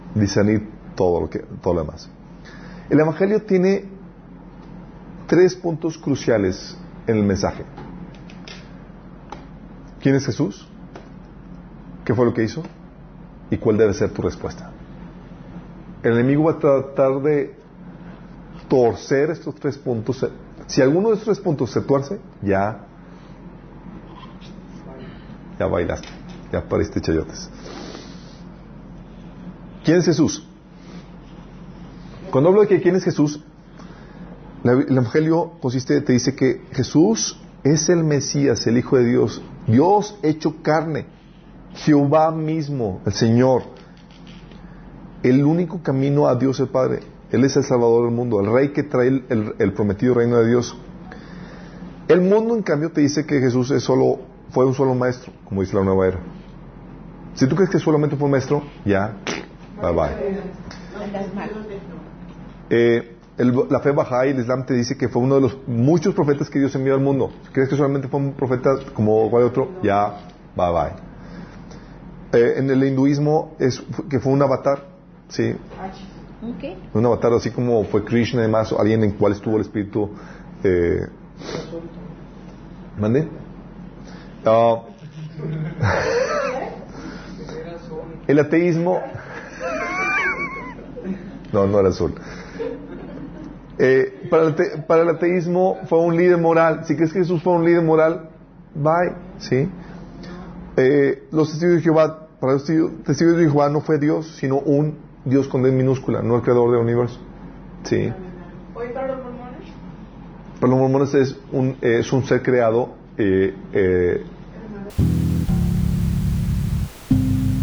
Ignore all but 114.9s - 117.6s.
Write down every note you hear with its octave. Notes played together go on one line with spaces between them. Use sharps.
E2 G2 B2 E3
D1 G1 C#2 F3
G#1 G2 C3 C4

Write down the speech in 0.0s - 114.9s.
discernir todo lo, que, todo lo demás. El Evangelio tiene tres puntos cruciales en el mensaje. ¿Quién es Jesús? ¿Qué fue lo que hizo? ¿Y cuál debe ser tu respuesta? El enemigo va a tratar de torcer estos tres puntos. Si alguno de estos tres puntos se tuerce, ya, ya bailaste, ya pariste chayotes. ¿Quién es Jesús? Cuando hablo de que quién es Jesús, el Evangelio consiste, te dice que Jesús es el Mesías, el Hijo de Dios, Dios hecho carne, Jehová mismo, el Señor, el único camino a Dios el Padre. Él es el Salvador del mundo, el Rey que trae el- el prometido reino de Dios. El mundo, en cambio, te dice que Jesús es solo, fue un solo maestro, como dice la nueva era. Si tú crees que solamente fue un maestro, ya, bye bye. Eh, el- la fe Bahá'í, el Islam te dice que fue uno de los muchos profetas que Dios envió al mundo. Si crees que solamente fue un profeta como cual otro, ya, bye bye. Eh, en el hinduismo es que fue un avatar, sí, ¿Un avatar así como fue Krishna y demás, alguien en cual estuvo el espíritu. Eh, ¿Mande? Ah, el ateísmo. No, no era azul. Eh, para, el ate- para el ateísmo fue un líder moral. Si crees que Jesús fue un líder moral, bye, ¿sí? Eh, los testigos de Jehová, para los testigos de Jehová no fue Dios, sino un Dios con D minúscula, no el creador del universo. ¿Sí? Oye, para los mormones, Para los mormones es un, eh, es un ser creado eh, eh,